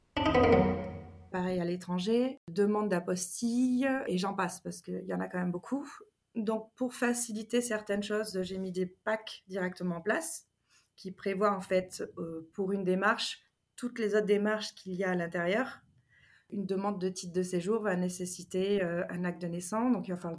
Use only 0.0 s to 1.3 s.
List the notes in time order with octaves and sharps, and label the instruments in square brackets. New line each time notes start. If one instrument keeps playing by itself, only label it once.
[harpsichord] D4
D#4
B3
A#3
F#3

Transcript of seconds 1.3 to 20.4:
pareil à l'étranger, demande d'apostille, et j'en passe parce qu'il y en a quand même beaucoup. Donc, pour faciliter certaines choses, j'ai mis des packs directement en place qui prévoient en fait euh, pour une démarche toutes les autres démarches qu'il y a à l'intérieur. Une demande de titre de séjour va nécessiter euh, un acte de naissance, donc il va falloir